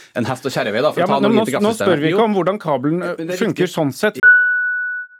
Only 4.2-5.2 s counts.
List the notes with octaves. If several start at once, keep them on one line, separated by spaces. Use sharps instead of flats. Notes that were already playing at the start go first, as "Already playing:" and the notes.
F#6